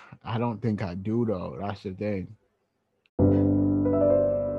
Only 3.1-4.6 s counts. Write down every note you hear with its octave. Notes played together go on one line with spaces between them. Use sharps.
G1 G2 D3 G3 C4 B4
B4
E5
D5
C5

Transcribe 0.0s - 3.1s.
I don't think I do though. That's the thing.